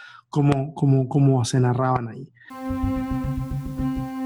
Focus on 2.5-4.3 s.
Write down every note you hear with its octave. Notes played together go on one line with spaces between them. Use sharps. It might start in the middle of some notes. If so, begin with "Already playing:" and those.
Already playing: C4
F#2
G2
A2
C3
C#3
C3
C#3
D3
C#3 C4
C3